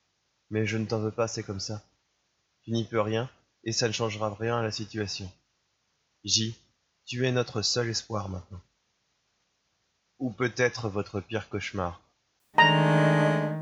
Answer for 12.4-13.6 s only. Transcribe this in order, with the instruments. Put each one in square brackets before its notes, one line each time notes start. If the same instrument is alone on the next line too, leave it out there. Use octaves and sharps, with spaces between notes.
[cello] D#3 [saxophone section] G#3 A3 D4 [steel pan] A#5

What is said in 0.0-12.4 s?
Mais je ne t'en veux pas, c'est comme ça. Tu n'y peux rien, et ça ne changera rien à la situation. J, tu es notre seul espoir maintenant. Ou peut-être votre pire cauchemar.